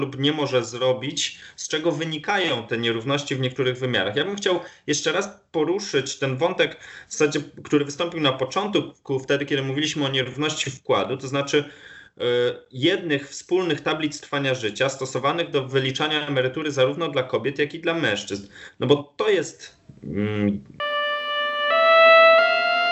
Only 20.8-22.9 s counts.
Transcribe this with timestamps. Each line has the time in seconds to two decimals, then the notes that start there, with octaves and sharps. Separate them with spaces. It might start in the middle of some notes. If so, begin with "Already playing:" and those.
Already playing: D5
21.70 E5
22.38 F5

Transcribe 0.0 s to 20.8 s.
lub nie może zrobić, z czego wynikają te nierówności w niektórych wymiarach. Ja bym chciał jeszcze raz poruszyć ten wątek, w zasadzie, który wystąpił na początku, wtedy, kiedy mówiliśmy o nierówności wkładu, to znaczy e, jednych wspólnych tablic trwania życia stosowanych do wyliczania emerytury zarówno dla kobiet, jak i dla mężczyzn. No bo to jest mm,